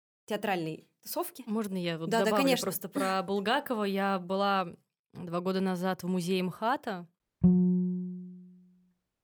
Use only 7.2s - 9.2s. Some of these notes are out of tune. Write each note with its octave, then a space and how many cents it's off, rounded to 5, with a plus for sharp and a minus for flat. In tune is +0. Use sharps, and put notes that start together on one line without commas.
F#3 -40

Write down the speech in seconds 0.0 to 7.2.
театральной тусовке. Можно я вот Да, да, добавлю конечно. просто про Булгакова? Я была два года назад в музее МХАТа.